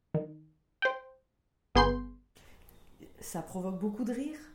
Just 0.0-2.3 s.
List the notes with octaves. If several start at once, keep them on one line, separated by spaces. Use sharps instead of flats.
D#3
C5 G5
G1 B3 G#4 C6 G6 C7